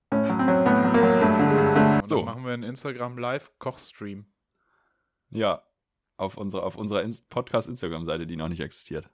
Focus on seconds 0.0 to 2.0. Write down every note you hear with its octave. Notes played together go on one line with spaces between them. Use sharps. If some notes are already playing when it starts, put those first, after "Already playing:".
A2 C#4
F#3
C4
F#3
A2 B3
F#3
A#3
F#3
G2 A3
D3
G#3
G2
D3 A3